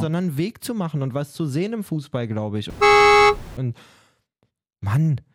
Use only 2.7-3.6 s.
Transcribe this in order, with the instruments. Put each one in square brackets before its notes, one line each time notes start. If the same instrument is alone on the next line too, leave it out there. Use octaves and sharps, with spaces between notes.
[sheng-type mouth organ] G#4 C#6 E6